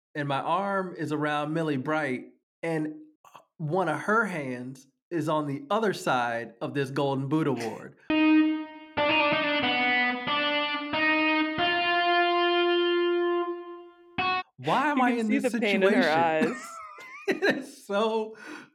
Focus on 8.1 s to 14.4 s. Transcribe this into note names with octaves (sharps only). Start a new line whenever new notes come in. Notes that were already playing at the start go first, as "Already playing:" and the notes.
Already playing: D#4
D4
D#4
D4
D#4
D4
B3
D4
D#4
F4
F#4